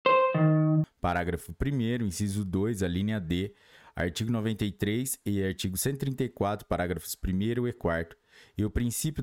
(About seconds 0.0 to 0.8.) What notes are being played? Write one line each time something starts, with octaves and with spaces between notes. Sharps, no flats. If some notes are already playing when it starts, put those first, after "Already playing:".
C5
D#3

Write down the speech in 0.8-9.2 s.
parágrafo 1 inciso 2, a linha D, artigo 93 e artigo 134, parágrafos 1 e 4, e o princípio